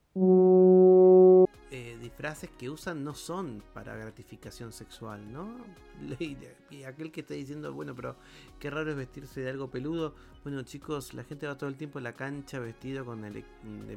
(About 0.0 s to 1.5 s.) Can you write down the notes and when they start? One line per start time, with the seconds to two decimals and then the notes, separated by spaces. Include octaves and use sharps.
0.17 F#3